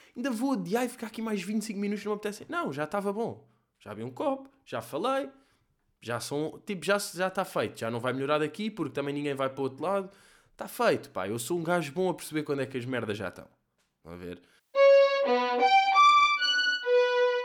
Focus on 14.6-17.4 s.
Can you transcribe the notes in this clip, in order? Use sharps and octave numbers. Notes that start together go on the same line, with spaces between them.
C#5
B3
G5
D6
F#6
B4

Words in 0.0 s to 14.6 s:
ainda vou adiar e ficar aqui mais 25 minutos, não me apetece. Não, já estava bom, já vi um copo, já falei, já são, tipo, já já está feito, já não vai melhorar daqui, porque também ninguém vai para o outro lado, está feito, pá, eu sou um gajo bom a perceber quando é que as merdas já estão, a ver,